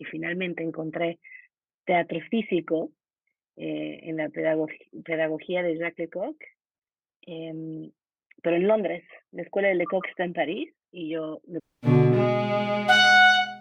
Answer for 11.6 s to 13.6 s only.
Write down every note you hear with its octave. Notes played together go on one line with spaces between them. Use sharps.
B2 D3
G#3
F#5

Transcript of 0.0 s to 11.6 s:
finalmente encontré teatro físico eh, en la pedagogía de Jacques Lecoq, em, pero en Londres. La escuela de Lecoq está en París y yo me